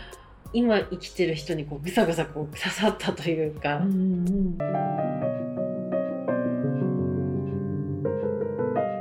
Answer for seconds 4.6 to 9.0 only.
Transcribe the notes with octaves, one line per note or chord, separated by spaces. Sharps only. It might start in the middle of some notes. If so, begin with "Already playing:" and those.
Already playing: D3 D5 E5
F#3
F5 G5
F#3
D#5 F5
B3
B2 C#5 D#5
B2
F#3 C#5 D#5
F#3
C4 C#5 D#5
C4
B2 C5 D5
B2
C#3
F#3
F#2
C#3
G3
G2
D3
G2
G#3 A#4 C5
G#3 A4 B4
G#3 A#4
B2 A4 B4
G3 D#5 F5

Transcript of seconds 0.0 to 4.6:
今生きてる人にこうぐさぐさこう刺さったというか、